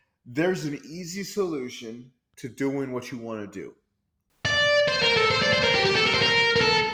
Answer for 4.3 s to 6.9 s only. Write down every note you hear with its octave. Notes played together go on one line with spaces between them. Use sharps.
D5
C5
A#4
A4
C5
D5
C5
A#4
G4
G4
A4
A#4
C5
A#4
A#4
A4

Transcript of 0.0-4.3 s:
there's an easy solution to doing what you want to do.